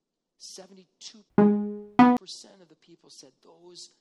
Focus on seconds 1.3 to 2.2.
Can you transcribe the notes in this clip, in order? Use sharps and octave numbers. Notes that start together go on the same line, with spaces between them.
G#3
B3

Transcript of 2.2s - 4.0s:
of the people said those